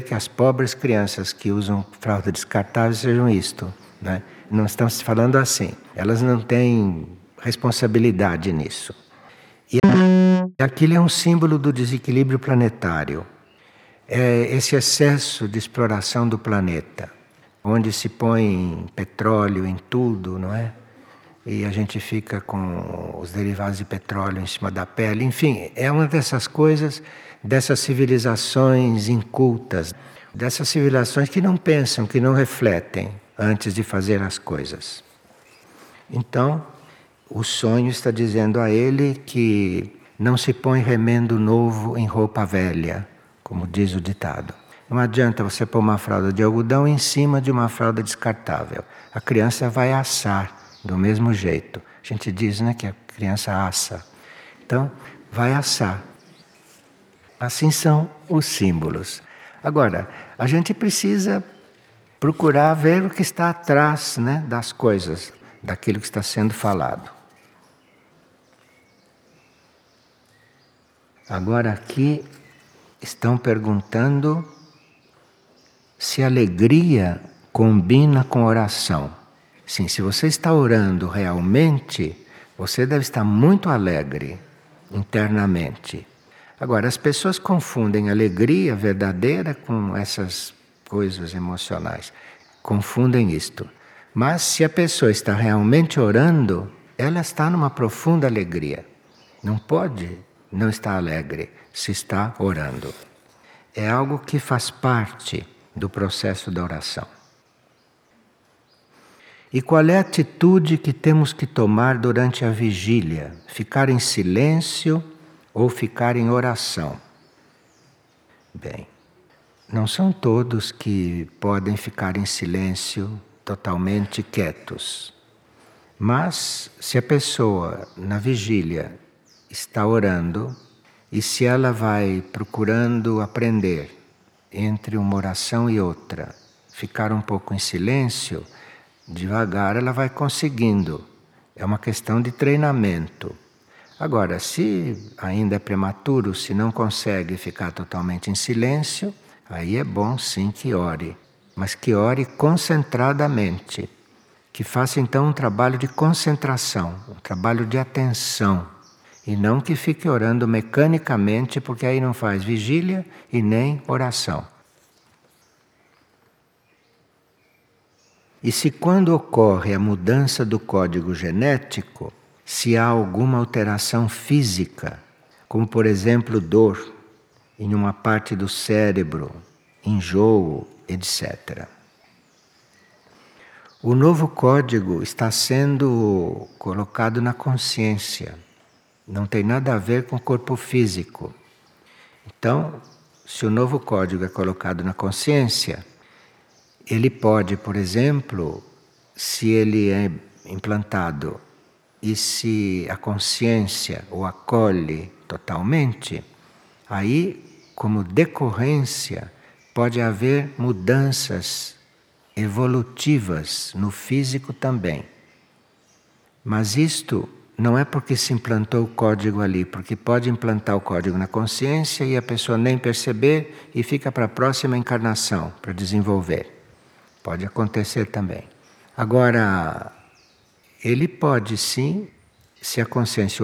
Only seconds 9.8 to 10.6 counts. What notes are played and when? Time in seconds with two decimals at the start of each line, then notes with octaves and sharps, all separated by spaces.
9.84 G3
9.89 B2
9.94 F#3